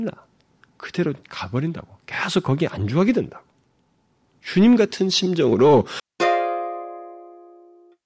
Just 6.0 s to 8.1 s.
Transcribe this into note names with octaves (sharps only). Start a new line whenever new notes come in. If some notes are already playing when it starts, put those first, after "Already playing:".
F4 G#4 C5 D5 D#5 F5